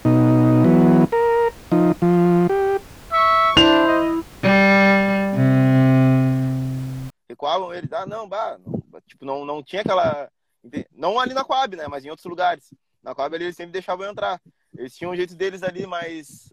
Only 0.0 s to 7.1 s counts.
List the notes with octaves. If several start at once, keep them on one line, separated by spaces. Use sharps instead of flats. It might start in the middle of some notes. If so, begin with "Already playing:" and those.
B2 D#4
E3 F#3 B3
A#4
F3 D#4
F3
G4
E5 C#6
D4 E4 C5 F7
D#5
G3
C3